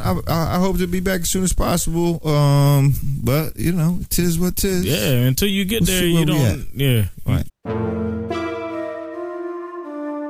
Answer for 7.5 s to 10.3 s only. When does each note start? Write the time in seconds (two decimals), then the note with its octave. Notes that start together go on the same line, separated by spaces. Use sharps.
7.65 F2 A2 A#4
8.30 E4 A#4 E5 D6
8.70 D#5
9.12 F4
9.83 D4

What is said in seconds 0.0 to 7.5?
I, I, I hope to be back as soon as possible. Um, but you know, tis what tis. Yeah, until you get We'll there, you where don't. Yeah, Right.